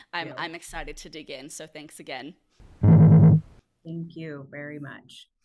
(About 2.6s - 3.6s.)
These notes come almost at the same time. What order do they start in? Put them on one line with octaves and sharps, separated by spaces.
G#2 E3 D#3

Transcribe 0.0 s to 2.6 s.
I'm, yeah. I'm excited to dig in. So thanks again.